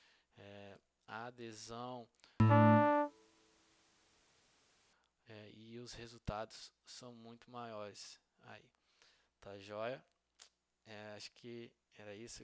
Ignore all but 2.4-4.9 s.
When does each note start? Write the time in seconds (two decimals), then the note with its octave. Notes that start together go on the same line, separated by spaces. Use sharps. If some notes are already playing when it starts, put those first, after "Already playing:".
Already playing: A2
2.51 D4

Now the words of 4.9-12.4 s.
é, e os resultados são muito maiores. Aí, tá joia? É, acho que era isso.